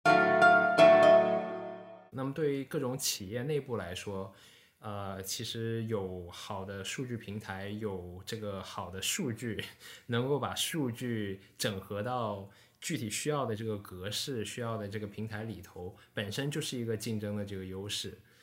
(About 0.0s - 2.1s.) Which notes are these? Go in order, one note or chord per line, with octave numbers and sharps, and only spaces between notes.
A2 F#3 A3 F5
F5
A2 F#3 A3 E5
D#5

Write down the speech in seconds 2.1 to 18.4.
那么对于各种企业内部来说，呃，其实有好的数据平台，有这个好的数据，能够把数据整合到具体需要的这个格式、需要的这个平台里头，本身就是一个竞争的这个优势。